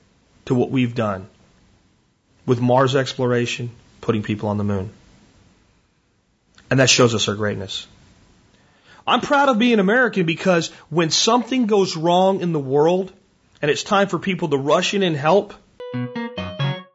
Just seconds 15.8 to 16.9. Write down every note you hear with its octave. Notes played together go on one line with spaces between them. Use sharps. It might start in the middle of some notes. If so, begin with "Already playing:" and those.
Already playing: B4
B2
A#3
F#2 D#5
C#3 F#3 C#5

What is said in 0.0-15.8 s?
to what we've done with Mars exploration, putting people on the moon. And that shows us our greatness. I'm proud of being American because when something goes wrong in the world and it's time for people to rush in and help,